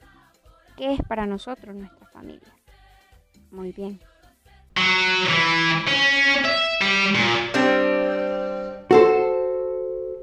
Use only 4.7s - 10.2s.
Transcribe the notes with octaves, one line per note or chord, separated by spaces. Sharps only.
F#3
E3
C#4
E5
G3
A#2
G3 C4 D4
F#4 A4 C5